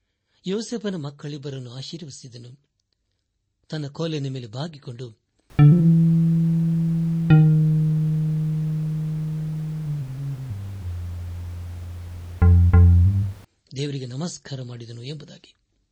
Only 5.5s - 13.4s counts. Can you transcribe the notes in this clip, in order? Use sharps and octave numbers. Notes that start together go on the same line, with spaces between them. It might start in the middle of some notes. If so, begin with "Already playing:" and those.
D3
F3
E3
D#3
D3
C3
C#3
C3
G2
F2
F2
F2
G2